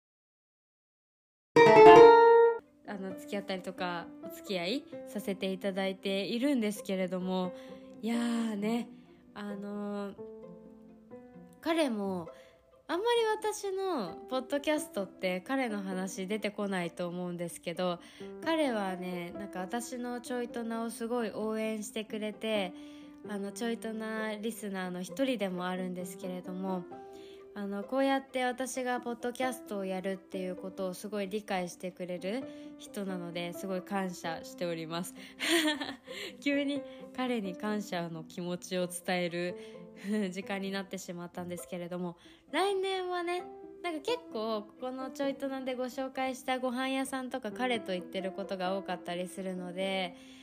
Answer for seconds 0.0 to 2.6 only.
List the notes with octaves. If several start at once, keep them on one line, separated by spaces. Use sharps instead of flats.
A#4
A3
A4
F4
A#4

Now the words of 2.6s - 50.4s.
あの付き合ったりとかお付き合いさせていただいているんですけれどもいやーねあのー、彼もあんまり私のポッドキャストって彼の話出てこないと思うんですけど彼はねなんか私のちょいとなをすごい応援してくれてあのちょいとなリスナーの一人でもあるんですけれどもあのこうやって私がポッドキャストをやるっていうことをすごい理解してくれる人なのですごい感謝しております。急に彼に感謝の気持ちを伝える時間になってしまったんですけれども来年はねなんか結構ここのちょいとなんでご紹介したご飯屋さんとか彼と言ってることが多かったりするので